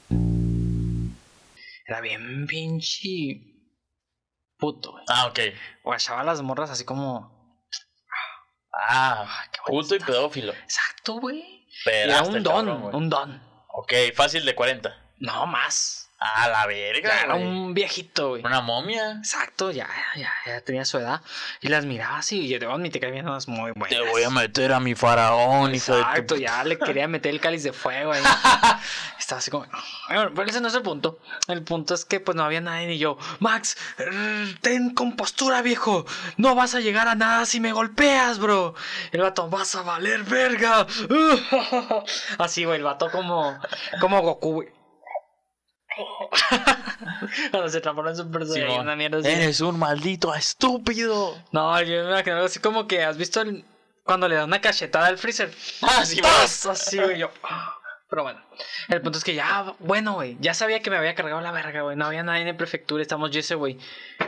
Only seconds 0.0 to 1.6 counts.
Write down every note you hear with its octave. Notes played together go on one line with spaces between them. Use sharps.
A#1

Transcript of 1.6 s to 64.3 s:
era bien pinche puto, güey. Ah, ok. Guachaba las morras así como. Ah, qué bueno puto y pedófilo. Exacto, güey. Era un don, un don. Ok, fácil de 40. No más. Ah, la verga. Ya era güey. un viejito, güey. Una momia. Exacto, ya, ya, ya tenía su edad. Y las miraba así, y yo debo admitir que había unas muy buenas. Te voy a meter a mi faraón, hijo de Exacto, tu... ya le quería meter el cáliz de fuego ahí. Estaba así como. Bueno, pero ese no es el punto. El punto es que pues no había nadie ni yo. Max, ten compostura, viejo. No vas a llegar a nada si me golpeas, bro. El vato, vas a valer verga. Así, güey, el vato como. Como Goku, güey. Cuando se transforma en una mierda así. Eres un maldito estúpido. No, yo me imagino así como que has visto el- cuando le da una cachetada al freezer. Ah, sí. Así, güey, yo. Pero bueno, el punto es que ya, bueno, güey, ya sabía que me había cargado la verga, güey. No había nadie en la prefectura, estamos yo ese güey.